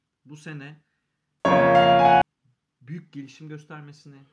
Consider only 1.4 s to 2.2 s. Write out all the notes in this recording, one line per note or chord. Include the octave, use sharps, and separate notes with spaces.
F2 C#3 F3 A#3 C#5
F5
G#5
F#5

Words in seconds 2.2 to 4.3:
büyük gelişim göstermesini